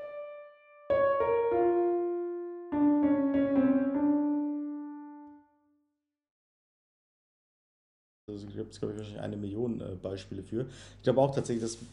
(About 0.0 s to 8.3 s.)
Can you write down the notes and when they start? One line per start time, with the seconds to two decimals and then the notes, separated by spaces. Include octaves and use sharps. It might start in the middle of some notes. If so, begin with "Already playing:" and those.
Already playing: D5
0.90 C#5
1.20 A#4
1.51 F4
2.72 D4
3.03 C#4
3.34 C#4
3.56 C4
3.64 C#4
3.94 D4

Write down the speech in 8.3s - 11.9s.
Also es gibt, glaube ich, wahrscheinlich eine Million äh, Beispiele für. Ich glaube auch tatsächlich, das